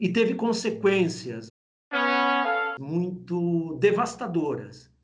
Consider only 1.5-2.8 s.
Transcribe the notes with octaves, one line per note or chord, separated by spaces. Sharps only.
B3 C#4
A4 F5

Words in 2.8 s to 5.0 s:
muito devastadoras,